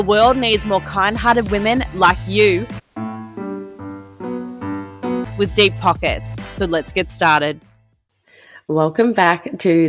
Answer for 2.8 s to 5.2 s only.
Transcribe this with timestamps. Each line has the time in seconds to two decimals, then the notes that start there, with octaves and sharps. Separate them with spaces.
2.96 A2
3.37 G3 D4
3.79 G2
4.20 F#3 B3
4.61 G2
5.03 F#3 B3